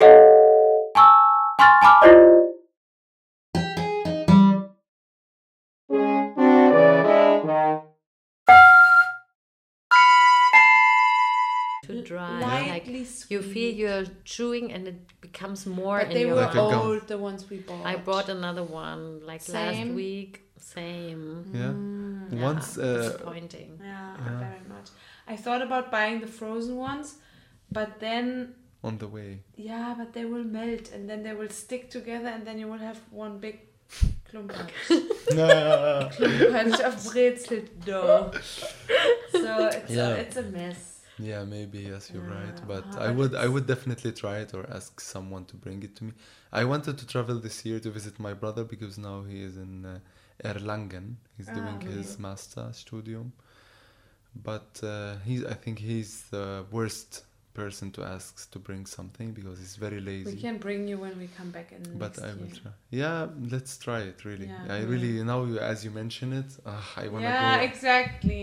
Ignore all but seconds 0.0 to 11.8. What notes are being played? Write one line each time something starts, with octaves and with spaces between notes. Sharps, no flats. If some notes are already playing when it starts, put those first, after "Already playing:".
G4 A4 C#5 D#5 F5 F#5
G#5 A5 C#6 E6
G#5 C6 C#6 F6 A6
G#5 A5 B5 D6 F6
E4 F4 G4 C5 D5 D#5
G4
G#4
D#4
G3
G#3 C#4 G#4
C4 D4 F#4
C#3 E3 B4 D5
G#3 D4 E4
D#3
F#5 F6
B5 F6 C#7
A5 B5 C7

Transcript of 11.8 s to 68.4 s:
too dry. Like Lightly sweet. you feel you're chewing and it becomes more But in they your were Like a gum. old, the ones we bought. I bought another one like last week. Same. Yeah. Mm, Yeah, Once. Uh, disappointing. yeah, Yeah. very much. I thought about buying the frozen ones, but then on the way. yeah, but they will melt and then they will stick together and then you will have one big klumpatsch. klumpatsch of brezel dough. So it's Yeah. a, it's a mess. yeah, maybe yes, you're right. But uh, I but would, I would definitely try it or ask someone to bring it to me. I wanted to travel this year to visit my brother because now he is in uh, Erlangen. He's Ah, doing okay. his master studium. But uh, he's, I think he's the worst person to ask to bring something because he's very lazy. We can bring you when we come back in. but I will year. try. Yeah, let's try it. Really, Yeah, I we really now you, as you mention it, uh, I wanna Yeah, go. exactly.